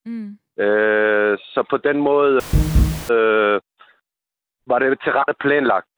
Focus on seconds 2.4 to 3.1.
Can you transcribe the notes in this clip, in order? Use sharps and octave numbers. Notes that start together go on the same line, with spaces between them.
D#3
D#3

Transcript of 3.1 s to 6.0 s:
Øh, var det til rette planlagt.